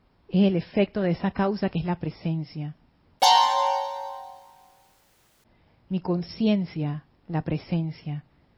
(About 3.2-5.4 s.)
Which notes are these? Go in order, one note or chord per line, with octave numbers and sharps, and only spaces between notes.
C#5 F#5 G5 A5 A#5 C6